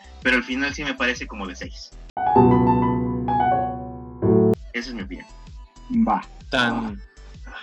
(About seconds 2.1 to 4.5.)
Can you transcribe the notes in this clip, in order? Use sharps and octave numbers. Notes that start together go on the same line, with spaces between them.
F#5
G#5
C#2 B2 F#3 A5
B5
A5
B5
G#5
F#5
C#5
A2 F#3 A3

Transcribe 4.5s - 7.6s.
Esa es mi opinión. Va. Tan.